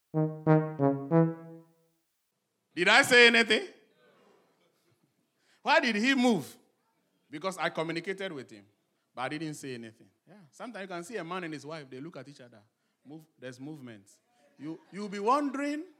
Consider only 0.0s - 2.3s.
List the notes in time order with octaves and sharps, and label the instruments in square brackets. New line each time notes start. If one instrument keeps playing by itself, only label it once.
[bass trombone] D#3
D#3
C#3
E3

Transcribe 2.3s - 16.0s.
Did I say anything? Why did he move? Because I communicated with him, but I didn't say anything. Yeah. Sometimes you can see a man and his wife, they look at each other. Move, there's movement. You, you'll be wondering,